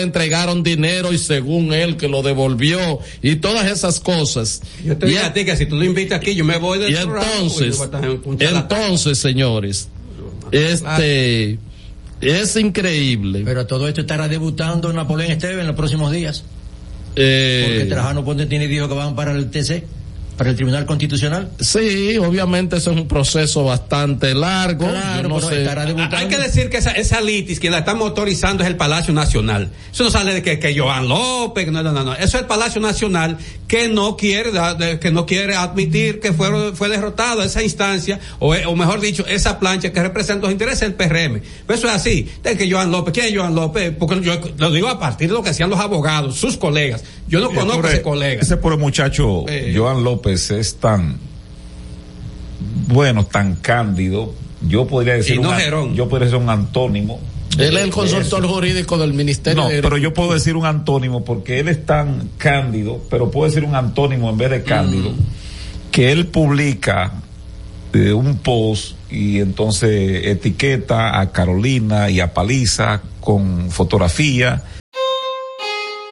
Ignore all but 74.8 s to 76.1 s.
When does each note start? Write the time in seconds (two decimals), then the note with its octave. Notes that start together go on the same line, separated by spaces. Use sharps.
74.94 C5
75.59 G#4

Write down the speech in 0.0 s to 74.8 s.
entregaron dinero y según él que lo devolvió y todas esas cosas. Yo te Y digo a ti que si tú lo invitas aquí, yo me voy del y programa, entonces, porque yo voy a estar en un charlatán. entonces, señores, este es increíble. Pero todo esto estará debutando Napoleón Esteves en los próximos días. Eh, Porque Trajano Ponte tiene dijo que van para el TC, para el Tribunal Constitucional. Sí, obviamente eso es un proceso bastante largo. Claro, no sé. estará debutando. Hay que decir que esa, esa litis que la estamos autorizando es el Palacio Nacional. Eso no sale de que, que Joan López, que no, no, no, no. Eso es el Palacio Nacional que no quiere, que no quiere admitir que fue, fue derrotado esa instancia, o, o mejor dicho, esa plancha que representa los intereses del PRM. Pero eso es así. De que Joan López, ¿quién es Joan López? Porque yo lo digo a partir de lo que hacían los abogados, sus colegas. Yo no Y conozco a ese colega. Ese pobre muchacho, Eh. Joan López, es tan bueno, tan cándido. Yo podría decir, no un, yo podría decir un antónimo. Él es el consultor eso. jurídico del Ministerio No, de pero yo puedo decir un antónimo porque él es tan cándido, pero puedo decir un antónimo en vez de cándido, que él publica eh, un post y entonces etiqueta a Carolina y a Paliza con fotografía